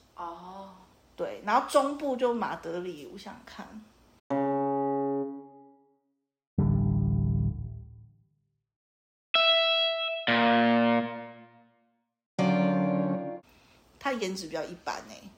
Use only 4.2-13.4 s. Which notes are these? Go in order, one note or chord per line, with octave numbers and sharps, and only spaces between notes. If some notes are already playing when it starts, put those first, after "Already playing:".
C#3
D1 A1 D3 G3
E5
A#2
D3 D#3 F#3 C#4 F4 D5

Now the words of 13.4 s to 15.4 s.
他颜值比较一般哎，